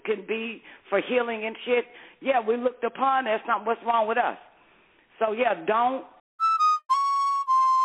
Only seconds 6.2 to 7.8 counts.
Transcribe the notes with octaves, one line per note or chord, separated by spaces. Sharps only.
E6
D#6
C6
C#6
C6